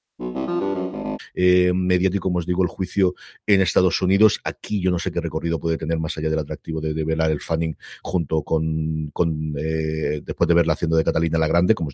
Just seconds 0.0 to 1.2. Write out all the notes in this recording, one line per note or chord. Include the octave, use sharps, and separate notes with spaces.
B1
C2
F3
G2
F#2
G#1
G#1